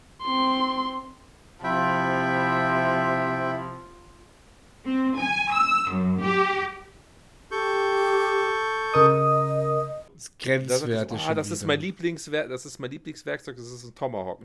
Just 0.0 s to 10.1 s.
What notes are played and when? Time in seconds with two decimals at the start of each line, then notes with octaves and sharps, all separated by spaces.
0.23 C4 C6
1.64 C3 F3 E4 E5 G5 B5
4.85 C4
5.18 G#5
5.53 E6
5.90 F#2
6.22 G4
7.51 G4 A4 C#6 G6
8.94 C#3 A#4 D#5 D#6